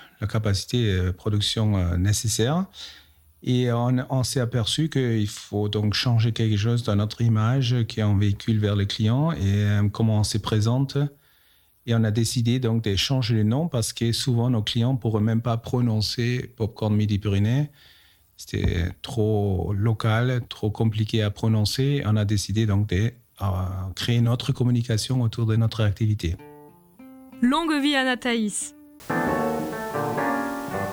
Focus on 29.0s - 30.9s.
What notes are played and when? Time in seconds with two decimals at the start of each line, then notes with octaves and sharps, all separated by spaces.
29.10 E3 A3 B3 C4 D4
29.27 D#2 F#4 A4 C#5
29.72 A3
29.94 A#2 D3 G4
30.17 A#3 C#4 D4 F4 G4
30.71 G2 D4 F#4